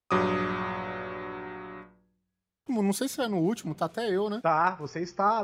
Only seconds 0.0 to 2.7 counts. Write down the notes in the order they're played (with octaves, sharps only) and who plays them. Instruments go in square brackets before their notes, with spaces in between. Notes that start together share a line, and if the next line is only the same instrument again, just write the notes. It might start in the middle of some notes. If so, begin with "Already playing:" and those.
[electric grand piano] A#1 G2 F#3 D6 D#6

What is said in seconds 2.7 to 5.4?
Não sei se é no último, tá até eu, né? Tá, você está.